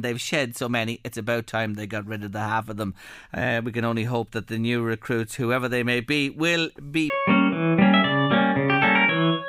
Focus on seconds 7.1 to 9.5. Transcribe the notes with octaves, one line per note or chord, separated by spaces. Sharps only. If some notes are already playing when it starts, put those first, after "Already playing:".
Already playing: C#5
G3 A#3 C#4
E3
G3 A#3 C#4
E5
C#3 D5
G3 A#3 C#4
C#3
G4
G3 A#3 C#4 A4
A#4
E3 C#5